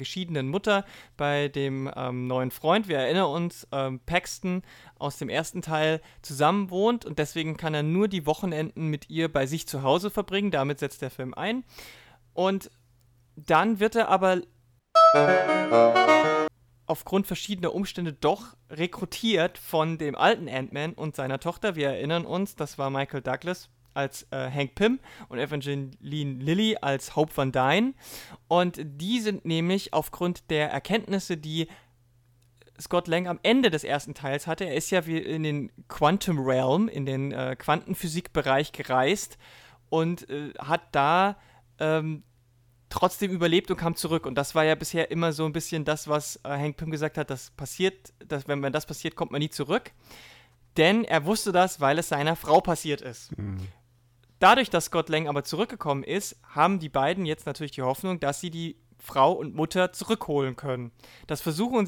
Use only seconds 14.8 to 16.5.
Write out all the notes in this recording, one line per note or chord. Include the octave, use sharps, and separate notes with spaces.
E5
D3
F#3
D#4
A#2
F#4
D#4
D#3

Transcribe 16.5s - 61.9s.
aufgrund verschiedener Umstände doch rekrutiert von dem alten Ant-Man und seiner Tochter. Wir erinnern uns, das war Michael Douglas als äh, Hank Pym und Evangeline Lilly als Hope Van Dyne. Und die sind nämlich aufgrund der Erkenntnisse, die Scott Lang am Ende des ersten Teils hatte, er ist ja wie in den Quantum Realm, in den äh, Quantenphysikbereich gereist und äh, hat da ähm, trotzdem überlebt und kam zurück. Und das war ja bisher immer so ein bisschen das, was äh, Hank Pym gesagt hat, das passiert, dass, wenn, wenn das passiert, kommt man nie zurück. Denn er wusste das, weil es seiner Frau passiert ist. Mhm. Dadurch, dass Scott Lang aber zurückgekommen ist, haben die beiden jetzt natürlich die Hoffnung, dass sie die Frau und Mutter zurückholen können. Das versuchen